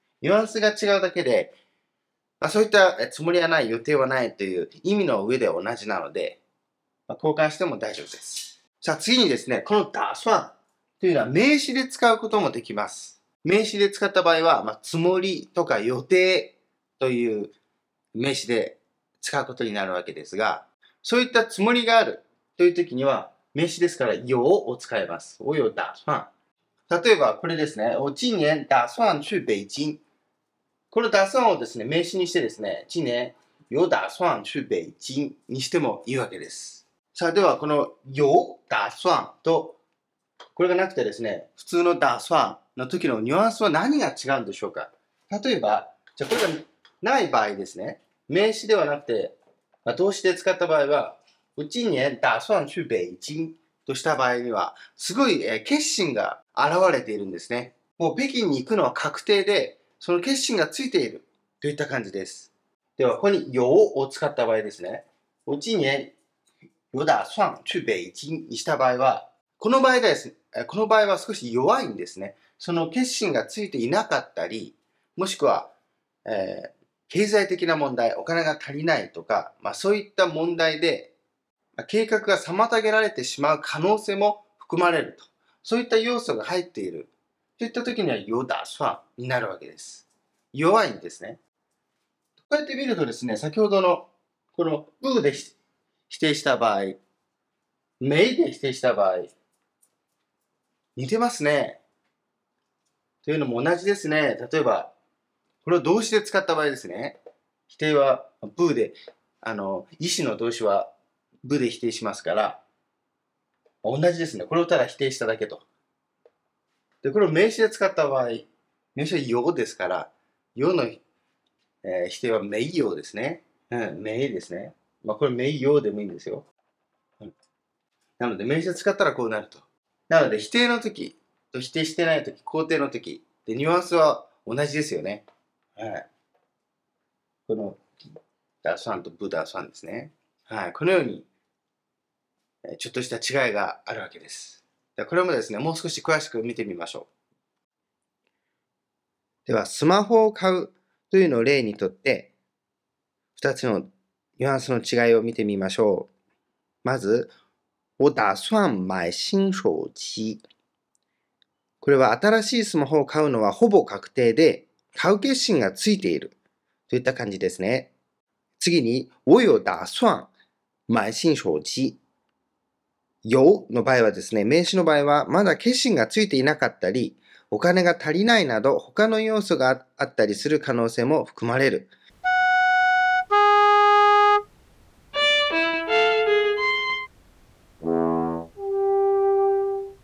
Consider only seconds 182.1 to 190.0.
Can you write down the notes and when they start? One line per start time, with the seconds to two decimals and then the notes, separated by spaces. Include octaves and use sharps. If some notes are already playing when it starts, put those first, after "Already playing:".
182.25 F#5
183.32 G#4
185.15 D5
185.53 E4
185.88 A4 F5
186.27 G#4
186.59 C6
187.82 E2
188.58 G4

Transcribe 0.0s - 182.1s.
ニュアンスが違うだけで、まあ、そういったつもりはない、予定はないという意味の上で同じなので、まあ、交換しても大丈夫です。さあ次にですね、このダスワンというのは名詞で使うこともできます。名詞で使った場合は、まあ、つもりとか予定という名詞で使うことになるわけですが、そういったつもりがあるという時には、名詞ですから、有を使います。我有打算。例えば、これですね。我今年打算去北京。この打算をですね、名詞にしてですね、今年有打算去北京にしてもいいわけです。さあ、ではこの有打算と、これがなくてですね、普通の打算の時のニュアンスは何が違うんでしょうか例えば、じゃあこれがない場合ですね、名詞ではなくて、まあ、動詞で使った場合は、我今年打算去北京とした場合には、すごい、決心が現れているんですね。もう北京に行くのは確定で、その決心がついているといった感じです。では、ここに有を使った場合ですね。我今年有打算去北京にした場合は、この場合ですね、この場合は少し弱いんですね。その決心がついていなかったり、もしくは、えー経済的な問題、お金が足りないとか、まあそういった問題で、計画が妨げられてしまう可能性も含まれると。そういった要素が入っている。といった時には、有打算になるわけです。弱いんですね。こうやって見るとですね、先ほどの、この、ブーで否否定した場合、メイで否定した場合、似てますね。というのも同じですね。例えば、これを動詞で使った場合ですね。否定は、ブーで、あの、意思の動詞は、ブで否定しますから、同じですね。これをただ否定しただけと。で、これを名詞で使った場合、名詞はよですから、よの、えー否定は名誉ですね。うん、名ですね。まあ、これ名誉でもいいんですよ。うんなので、名詞で使ったらこうなると。なので、否定の時と否定してない時、肯定の時、で、ニュアンスは同じですよね。はい。この、ダースワンとブダースワンですね。はい。このように、ちょっとした違いがあるわけです。これもですね、もう少し詳しく見てみましょう。では、スマホを買うというのを例にとって、二つのニュアンスの違いを見てみましょう。まず、我打算買新手機。これは新しいスマホを買うのはほぼ確定で、買う決心がついているといった感じですね。次に、我有打算買新手機。有の場合はですね、名詞の場合はまだ決心がついていなかったり、お金が足りないなど他の要素があったりする可能性も含まれる